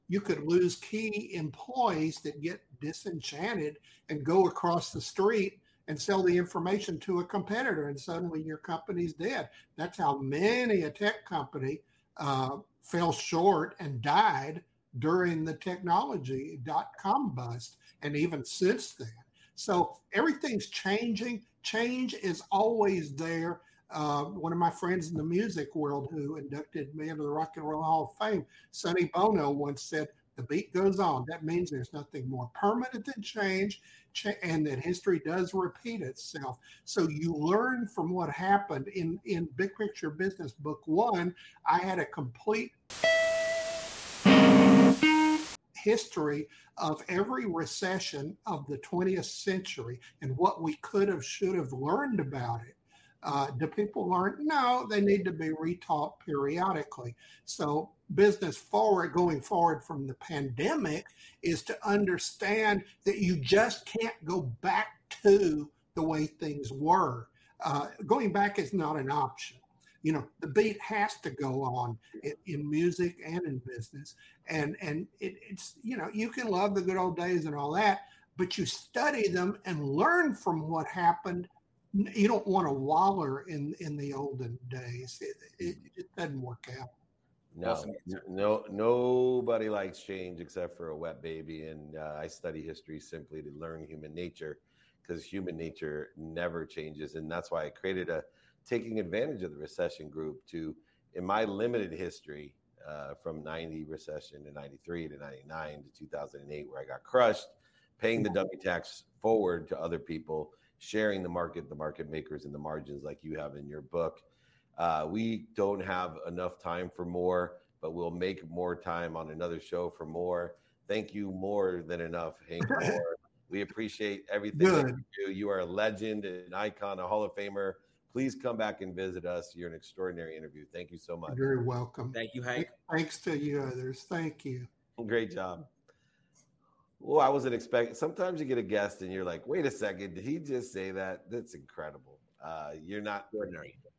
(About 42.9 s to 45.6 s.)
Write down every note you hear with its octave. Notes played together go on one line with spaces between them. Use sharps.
E5
G3 G#3 A#3 C4 C#4 D#5
D#4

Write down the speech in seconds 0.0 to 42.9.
You could lose key employees that get disenchanted and go across the street and sell the information to a competitor, and suddenly your company's dead. That's how many a tech company uh, fell short and died during the technology dot com bust, and even since then. So everything's changing. Change is always there. Uh, one of my friends in the music world who inducted me into the Rock and Roll Hall of Fame, Sonny Bono, once said, the beat goes on. That means there's nothing more permanent than change, and that history does repeat itself. So you learn from what happened in in Big Picture Business Book One. I had a complete